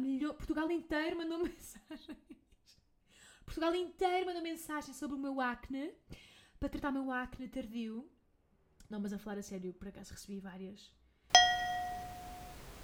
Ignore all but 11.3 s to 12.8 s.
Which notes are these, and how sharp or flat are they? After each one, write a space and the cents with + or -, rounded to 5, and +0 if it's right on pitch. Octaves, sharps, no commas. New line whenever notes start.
F#5 -40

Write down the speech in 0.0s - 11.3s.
Milho... Portugal inteiro mandou mensagem. Portugal inteiro mandou mensagem sobre o meu acne. Para tratar o meu acne tardio. Não, mas a falar a sério, por acaso recebi várias.